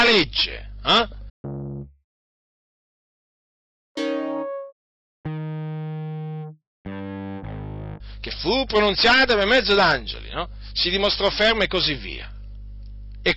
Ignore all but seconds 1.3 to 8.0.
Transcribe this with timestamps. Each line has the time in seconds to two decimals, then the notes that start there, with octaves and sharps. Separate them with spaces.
1.44 C#2
3.97 D#3 C#4 D#4 C#5
5.25 D#3
6.86 G2
7.43 G#1